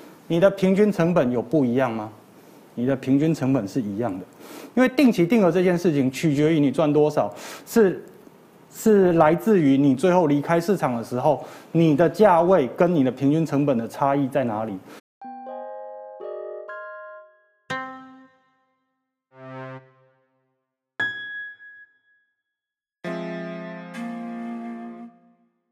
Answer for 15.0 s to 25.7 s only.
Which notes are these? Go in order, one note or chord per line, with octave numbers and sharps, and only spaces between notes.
B3 G5
C5 D#5 G#5
F#4 G#4 A#4 D5 D#5
D#5 C6 F6 G#6
C4
C3
G#6
F3 G#3 C4 E5
A#3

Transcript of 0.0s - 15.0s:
你的平均成本有不一样吗？你的平均成本是一样的，因为定期定额这件事情取决于你赚多少，是是来自于你最后离开市场的时候，你的价位跟你的平均成本的差异在哪里？